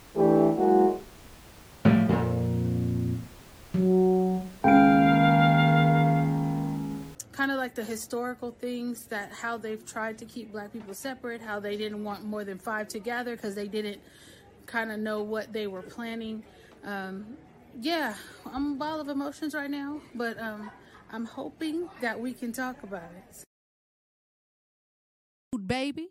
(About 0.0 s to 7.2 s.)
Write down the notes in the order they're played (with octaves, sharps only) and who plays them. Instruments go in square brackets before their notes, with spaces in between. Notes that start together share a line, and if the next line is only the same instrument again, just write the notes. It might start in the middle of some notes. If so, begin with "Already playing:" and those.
[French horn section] E3 A3 D4 G4
F#3 G#3 A#3 E4 F#4
[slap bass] A2 F3 G3
F2 A#2
[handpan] F#3
[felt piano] C#2 [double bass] D#3 A#3 [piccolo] F5 [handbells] G5 D7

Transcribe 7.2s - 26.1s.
kind of like the historical things that how they've tried to keep black people separate, how they didn't want more than five together because they didn't kind of know what they were planning. Um, yeah, I'm a ball of emotions right now, but um, I'm hoping that we can talk about it. Baby.